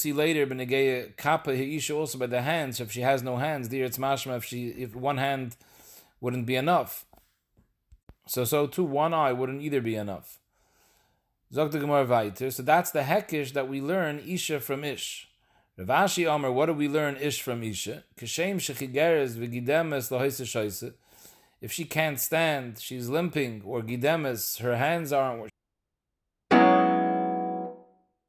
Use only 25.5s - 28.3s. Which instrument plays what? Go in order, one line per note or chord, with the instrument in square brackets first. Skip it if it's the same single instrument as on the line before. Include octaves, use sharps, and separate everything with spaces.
[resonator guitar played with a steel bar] F#3 G#3 B3 C#4 D#4 E4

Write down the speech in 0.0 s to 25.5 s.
see later, Benegeya Kappa Heisha also by the hands. If she has no hands, dear it's mashma. If she, if one hand wouldn't be enough, so so too one eye wouldn't either be enough. Zok Gemara. So that's the hekish that we learn Isha from Ish. Ravashi Amar, what do we learn Ish from Isha? Kashem shechigeres v'gidemes shoyse. If she can't stand, she's limping, or gidemes, her hands aren't,